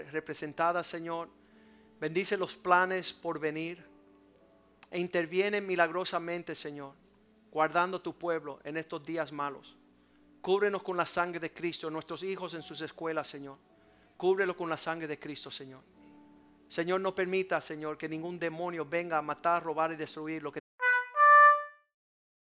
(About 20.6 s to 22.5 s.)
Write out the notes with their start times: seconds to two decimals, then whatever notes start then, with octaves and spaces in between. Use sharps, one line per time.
20.82 B4
21.16 D5